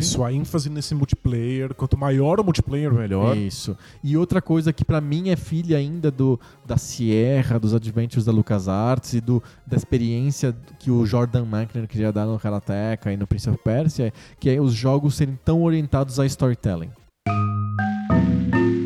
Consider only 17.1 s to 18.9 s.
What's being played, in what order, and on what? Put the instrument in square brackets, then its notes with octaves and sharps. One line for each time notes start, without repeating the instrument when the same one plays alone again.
[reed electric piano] G#2 D#6 [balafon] F5
[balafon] G#3
[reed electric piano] E2 A#2 B3 [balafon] F#3 C4
[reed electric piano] A2 [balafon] C4 F4